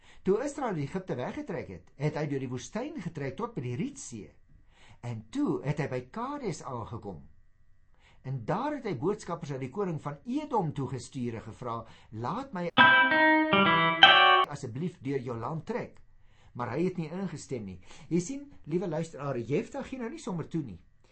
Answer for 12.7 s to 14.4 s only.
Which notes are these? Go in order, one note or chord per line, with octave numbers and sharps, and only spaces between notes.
C4 E4 B5 G6
D#4
G3
E3 E4
F#4 C#5 D5 E5 G5